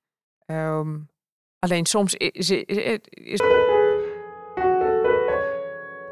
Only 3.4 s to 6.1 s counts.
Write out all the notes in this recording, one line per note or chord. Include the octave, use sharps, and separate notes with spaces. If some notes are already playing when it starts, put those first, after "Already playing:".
Already playing: A4 B4
B4
G#4
F#4
A4
B4
C#5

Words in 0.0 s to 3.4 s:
Um, alleen soms is, is,